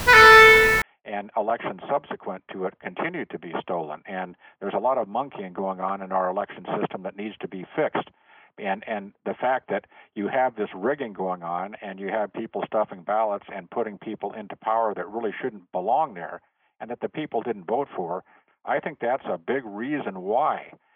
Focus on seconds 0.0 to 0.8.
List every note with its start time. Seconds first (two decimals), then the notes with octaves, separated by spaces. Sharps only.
0.08 B4
0.14 A4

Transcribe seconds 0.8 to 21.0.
and elections subsequent to it continued to be stolen. And there's a lot of monkeying going on in our election system that needs to be fixed and and the fact that you have this rigging going on and you have people stuffing ballots and putting people into power that really shouldn't belong there and that the people didn't vote for i think that's a big reason why